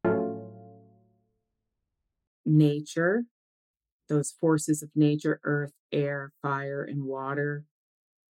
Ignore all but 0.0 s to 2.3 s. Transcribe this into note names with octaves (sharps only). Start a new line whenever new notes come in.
A2 F3 F#3 A3 C#4 F4